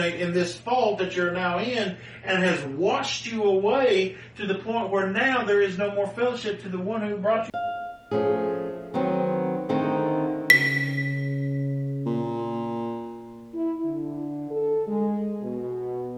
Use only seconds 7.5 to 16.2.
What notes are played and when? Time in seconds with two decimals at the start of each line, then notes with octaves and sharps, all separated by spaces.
7.54 F5
8.11 F3 A3 C#4 G#4
8.94 D#3 F#3 B3 C4
9.69 D3 D#3 A3 C4 D#4
10.50 C#3 B6
12.06 A#2
13.53 E4
13.85 D3
14.50 A4
14.87 G#3
15.42 B2